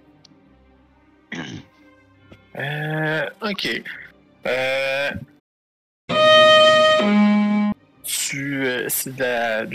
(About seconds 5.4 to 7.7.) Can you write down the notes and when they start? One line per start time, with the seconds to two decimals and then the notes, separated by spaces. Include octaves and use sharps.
6.13 D#5
7.04 G#3